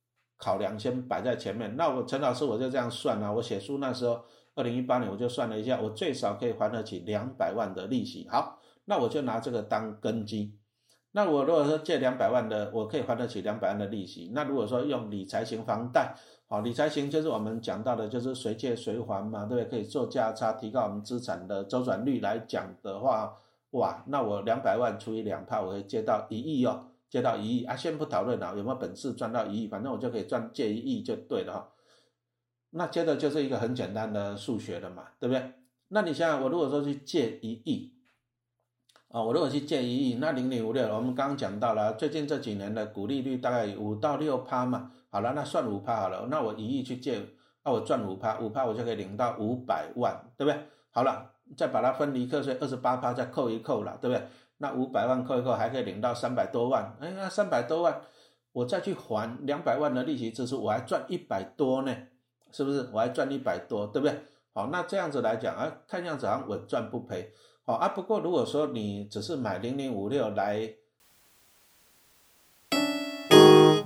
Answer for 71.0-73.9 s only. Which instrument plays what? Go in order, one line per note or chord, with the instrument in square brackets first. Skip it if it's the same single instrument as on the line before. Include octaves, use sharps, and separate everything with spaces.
[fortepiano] C#4 D4 [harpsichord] E5
[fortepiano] A2 G#3 D#4 [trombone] D#3 [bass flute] F#4 [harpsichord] G#4 D#5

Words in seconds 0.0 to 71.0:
考量先摆在前面。那我陈老师我就这样算了，我写书那时候，二零一八年我就算了一下，我最少可以还得起两百万的利息。好，那我就拿这个当根基。那我如果说借两百万的，我可以还得起两百万的利息。那如果说用理财型房贷。好，理财型就是我们讲到的，就是随借随还嘛，对不对？可以做价差，提高我们资产的周转率来讲的话，哇，那我两百万除以两帕，我可以借到一亿哦，借到一亿啊！先不讨论了，有没有本事赚到一亿，反正我就可以赚借一亿就对了哈。那接着就是一个很简单的数学了嘛，对不对？那你想想，我如果说去借一亿，啊，我如果去借一亿，那零零五六，我们刚刚讲到了，最近这几年的股利率大概五到六趴嘛。好了，那算五趴好了，那我一亿去借，那我赚五趴，五趴我就可以领到五百万，对不对？好了，再把它分离课税二十八趴再扣一扣了，对不对？那五百万扣一扣还可以领到三百多万，哎那，三百多万，我再去还两百万的利息支出，我还赚一百多呢，是不是？我还赚一百多，对不对？好，那这样子来讲啊，看样子好像稳赚不赔，好啊。不过如果说你只是买零零五六来